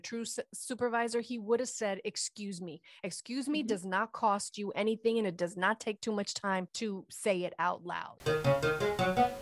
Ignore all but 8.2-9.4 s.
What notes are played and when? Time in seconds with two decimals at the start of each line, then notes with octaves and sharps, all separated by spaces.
8.26 D#3
8.44 C#3
8.62 D#3
8.80 G#3
8.99 F#3
9.17 B3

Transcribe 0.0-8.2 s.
true su- supervisor, he would have said, Excuse me. Excuse me mm-hmm. does not cost you anything and it does not take too much time to say it out loud.